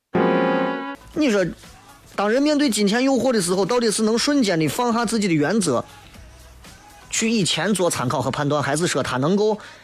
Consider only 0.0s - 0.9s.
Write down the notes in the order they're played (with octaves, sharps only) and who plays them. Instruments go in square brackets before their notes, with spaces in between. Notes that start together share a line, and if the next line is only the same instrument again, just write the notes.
[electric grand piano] F3 F#3 G#3 [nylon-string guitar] A#3 F#4 [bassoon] C4 [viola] C#4 B4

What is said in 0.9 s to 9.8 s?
你说，当人面对金钱诱惑的时候，到底是能瞬间的放下自己的原则？去以前做参考和判断，还是说他能够